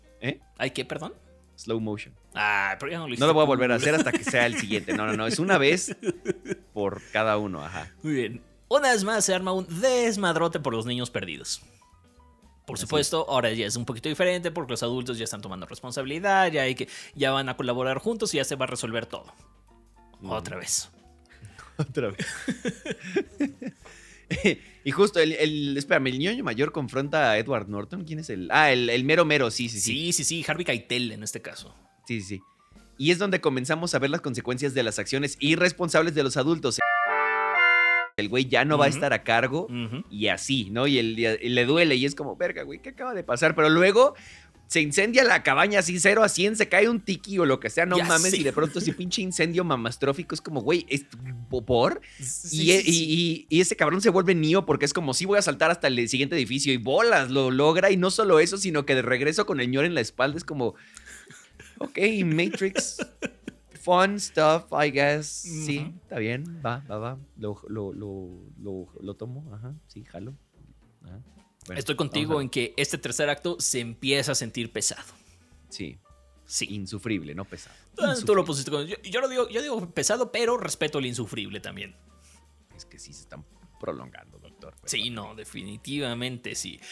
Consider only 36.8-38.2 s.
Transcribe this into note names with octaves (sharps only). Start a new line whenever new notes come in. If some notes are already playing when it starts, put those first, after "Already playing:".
Already playing: D5 F5
G3 D4 A4
F4 B4 F5